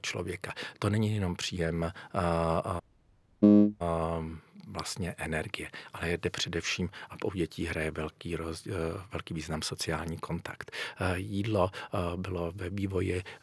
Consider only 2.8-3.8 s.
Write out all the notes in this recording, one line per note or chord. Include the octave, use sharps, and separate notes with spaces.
G#2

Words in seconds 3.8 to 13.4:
vlastně energie, ale jde především a u dětí hraje velký, roz, velký význam sociální kontakt. Jídlo bylo ve vývoji